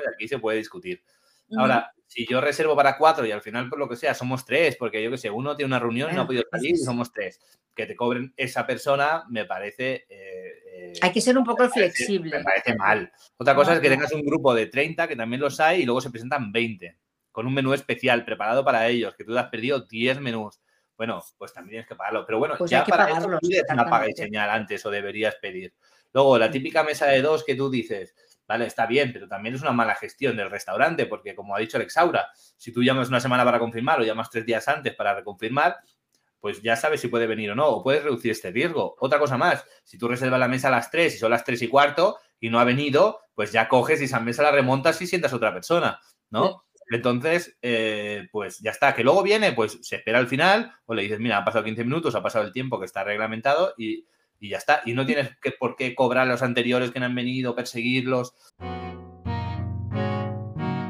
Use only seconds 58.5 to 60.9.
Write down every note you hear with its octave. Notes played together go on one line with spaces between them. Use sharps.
F2 F3 B3 F#4
F#2 A#2 D#3 A#3 D#4
F#2 A#2
G#2 B2 D#3 G#3 C#4 F#4
G#2 D#3 F#3 A#3 D#4 F#4
C#3